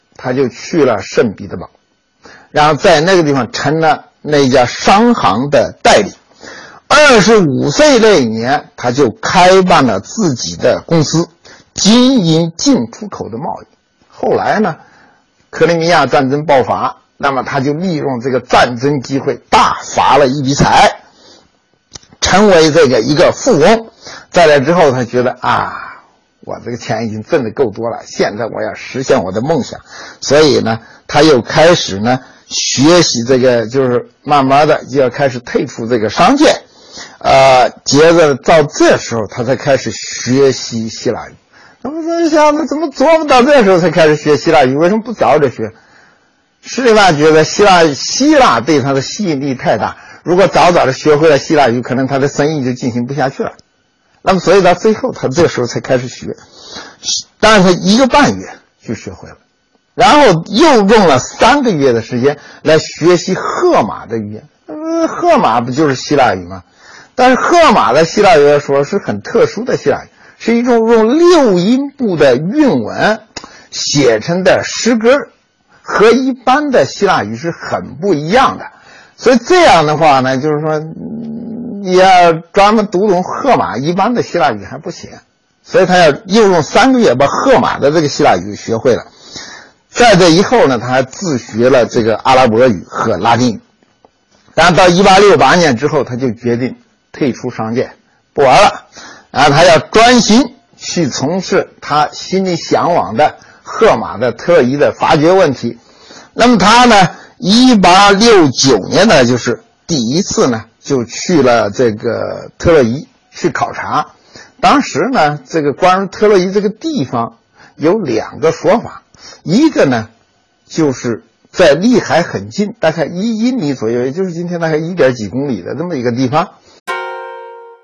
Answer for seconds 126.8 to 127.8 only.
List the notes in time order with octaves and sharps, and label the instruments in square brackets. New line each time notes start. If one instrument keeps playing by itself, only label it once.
[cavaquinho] F#4 A#4 C5 G5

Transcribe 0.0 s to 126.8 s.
他就去了圣彼得堡。然后在那个地方成了那家商行的代理。二十五岁那一年，他就开办了自己的公司，经营进出口的贸易。后来呢，克里米亚战争爆发，那么他就利用这个战争机会大发了一笔财，成为这个一个富翁。在那之后，他觉得啊，我这个钱已经挣得够多了，现在我要实现我的梦想，所以呢，他又开始呢。学习这个就是慢慢的就要开始退出这个商界，呃，接着到这时候他才开始学习希腊语。那么这一下子怎么琢磨到这时候才开始学希腊语？为什么不早点学？施里曼觉得希腊希腊对他的吸引力太大，如果早早的学会了希腊语，可能他的生意就进行不下去了。那么所以到最后他这时候才开始学，但是他一个半月就学会了。然后又用了三个月的时间来学习荷马的语言。嗯，荷马不就是希腊语吗？但是荷马的希腊语来说是很特殊的希腊语，是一种用六音部的韵文写成的诗歌，和一般的希腊语是很不一样的。所以这样的话呢，就是说你要专门读懂荷马一般的希腊语还不行，所以他要又用三个月把荷马的这个希腊语学会了。在这以后呢，他还自学了这个阿拉伯语和拉丁语。然后到一八六八年之后，他就决定退出商界，不玩了。然后他要专心去从事他心里向往的荷马的特异的发掘问题。那么他呢，一八六九年呢，就是第一次呢，就去了这个特洛伊去考察。当时呢，这个关于特洛伊这个地方有两个说法。一个呢，就是在离海很近，大概一英里左右，也就是今天大概一点几公里的这么一个地方，